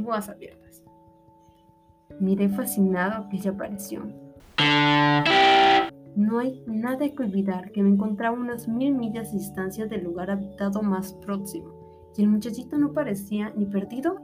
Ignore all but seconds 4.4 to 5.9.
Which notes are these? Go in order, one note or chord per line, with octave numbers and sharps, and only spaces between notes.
D3
E4 G4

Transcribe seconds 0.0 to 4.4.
boas abiertas. Miré fascinado aquella aparición.